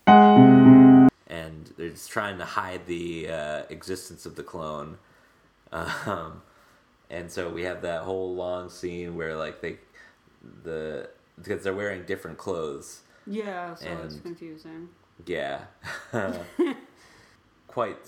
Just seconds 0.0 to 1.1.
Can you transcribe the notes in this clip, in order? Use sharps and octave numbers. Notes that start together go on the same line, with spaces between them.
G#3 F#5
C3
C3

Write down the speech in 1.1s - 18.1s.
and they're just trying to hide the uh, existence of the clone. Um, and so we have that whole long scene where like they the because they're wearing different clothes. Yeah, so it's confusing. Yeah. Quite